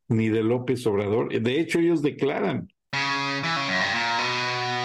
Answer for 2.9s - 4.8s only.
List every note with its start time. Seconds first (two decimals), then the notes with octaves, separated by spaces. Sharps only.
2.93 C#3
3.44 E3
3.56 C#3
3.68 F#2
3.81 G2
3.93 A#2
4.18 B2